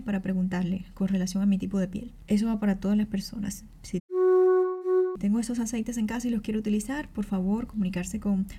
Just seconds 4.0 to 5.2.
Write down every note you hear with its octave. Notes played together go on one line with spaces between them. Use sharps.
F#4
F#4